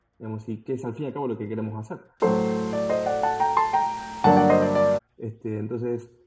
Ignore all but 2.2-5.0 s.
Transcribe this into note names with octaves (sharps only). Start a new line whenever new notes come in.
A2 F#3 A3 C5
D5
C5 D#5
D5 F#5
F#5 A5
G5 A#5
A5 C6
G5 A#5
G2 D3 F#3 A#3 F#5 A5
D5 F#5
C5 D#5
D5
D5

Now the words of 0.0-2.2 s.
digamos, y qué es al fin y al cabo lo que queremos hacer.